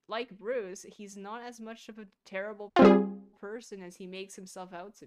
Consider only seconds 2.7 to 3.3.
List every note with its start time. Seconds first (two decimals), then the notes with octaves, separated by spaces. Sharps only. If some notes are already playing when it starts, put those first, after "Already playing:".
2.76 F4
2.79 C4
2.82 G3
2.85 G#4